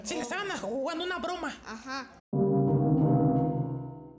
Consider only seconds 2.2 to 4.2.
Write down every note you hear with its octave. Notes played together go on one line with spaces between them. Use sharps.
C#3 G3 A#3
C#2 C3 D#3
C#2 C3 D#3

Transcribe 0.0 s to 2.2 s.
O- le estaban jugando una broma. Ajá.